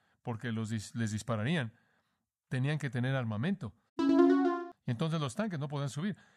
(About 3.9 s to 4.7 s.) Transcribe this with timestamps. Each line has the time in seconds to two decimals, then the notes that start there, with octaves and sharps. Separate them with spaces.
3.99 C#4 E4
4.09 E4
4.19 F4
4.30 F#4
4.45 F4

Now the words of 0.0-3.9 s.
porque les dispararían, tenían que tener armamento.